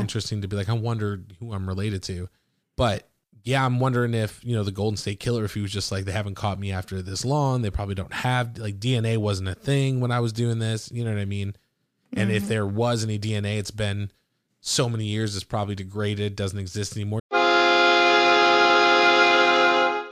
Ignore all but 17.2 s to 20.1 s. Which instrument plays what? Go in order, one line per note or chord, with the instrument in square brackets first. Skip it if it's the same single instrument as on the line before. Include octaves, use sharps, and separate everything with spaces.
[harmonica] C4 F4 G#4 [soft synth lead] F6